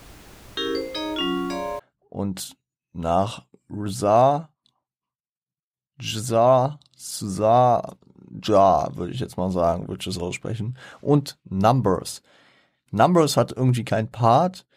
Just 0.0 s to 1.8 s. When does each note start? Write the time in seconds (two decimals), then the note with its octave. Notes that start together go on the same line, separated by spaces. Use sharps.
0.57 C#4 E4 G4 G#4 A#4
0.75 C5
0.94 D#4 G#4 C#5 D#5 A#5
1.16 F#3 C#4 F4
1.50 G#4 C#5 D5 F5 A#5 C6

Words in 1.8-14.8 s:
Und nach Rizar Jza, Suza, Ja, würde ich jetzt mal sagen, würde ich das aussprechen. Und Numbers. Numbers hat irgendwie kein Part.